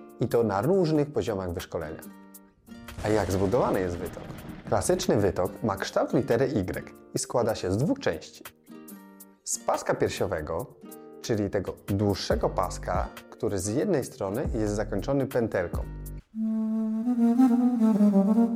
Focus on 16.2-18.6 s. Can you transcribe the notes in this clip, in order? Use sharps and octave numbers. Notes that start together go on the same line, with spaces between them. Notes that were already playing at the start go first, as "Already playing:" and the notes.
A3
B3
A#3
C4
A#3
B3
A3
G3
G#3
G3
A3
A#3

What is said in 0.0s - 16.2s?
I to na różnych poziomach wyszkolenia. A jak zbudowany jest wytok? Klasyczny wytok ma kształt litery Y i składa się z dwóch części. Z paska piersiowego, czyli tego dłuższego paska, który z jednej strony jest zakończony pętelką.